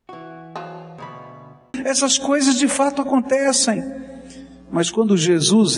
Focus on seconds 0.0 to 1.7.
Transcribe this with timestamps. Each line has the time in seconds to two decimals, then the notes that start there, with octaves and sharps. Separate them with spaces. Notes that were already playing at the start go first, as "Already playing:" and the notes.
0.09 E3 F#4
0.56 F3 F#3
0.98 D2 B2 B5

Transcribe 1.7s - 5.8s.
Essas coisas de fato acontecem. Mas quando Jesus